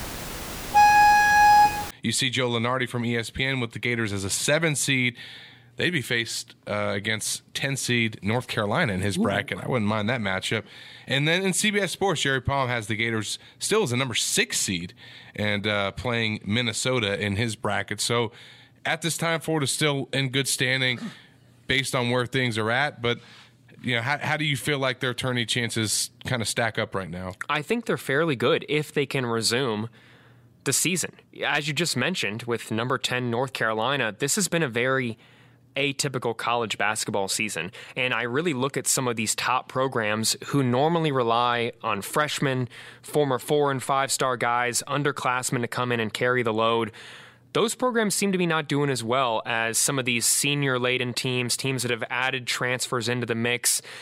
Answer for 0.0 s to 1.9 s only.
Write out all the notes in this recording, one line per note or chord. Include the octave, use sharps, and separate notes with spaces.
G#5